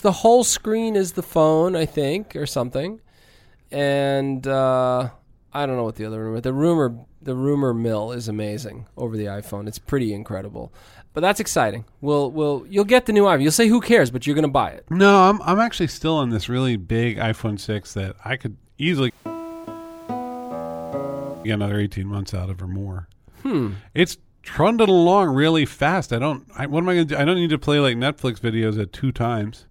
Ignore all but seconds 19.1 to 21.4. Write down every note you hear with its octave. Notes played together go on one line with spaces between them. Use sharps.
E4
E4
B3
E2
C#3